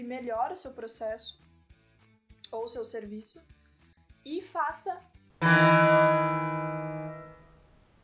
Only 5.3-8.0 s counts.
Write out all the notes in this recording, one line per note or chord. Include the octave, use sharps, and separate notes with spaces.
D#3 E3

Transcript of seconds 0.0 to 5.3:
melhora o seu processo ou o seu serviço. E faça